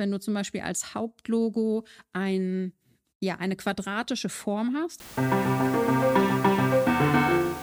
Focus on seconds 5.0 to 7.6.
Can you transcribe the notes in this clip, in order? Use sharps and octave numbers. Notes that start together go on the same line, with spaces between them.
C3
G3
C3
C3
A#3
C3
C4
G3
C3
G3
C3
C4
E2
D3
E2
F3